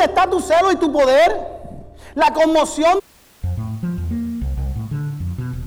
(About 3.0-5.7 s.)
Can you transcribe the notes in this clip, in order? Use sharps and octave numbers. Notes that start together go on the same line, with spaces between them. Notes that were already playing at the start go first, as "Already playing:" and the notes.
F2
A2
F3
E2
A#3
C2
C2
A2
D3
F2
B2
D#1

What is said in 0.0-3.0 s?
está tu celo y tu poder? La conmoción